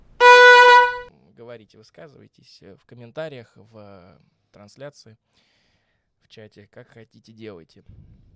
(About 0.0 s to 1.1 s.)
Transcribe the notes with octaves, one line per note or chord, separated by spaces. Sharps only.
B4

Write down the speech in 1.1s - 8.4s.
говорите, высказывайтесь в комментариях, в трансляции, в чате, как хотите, делайте.